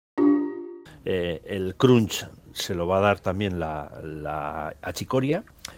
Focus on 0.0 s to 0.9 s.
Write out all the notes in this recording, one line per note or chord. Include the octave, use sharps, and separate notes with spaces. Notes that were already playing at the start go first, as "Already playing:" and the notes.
D4 F4 G4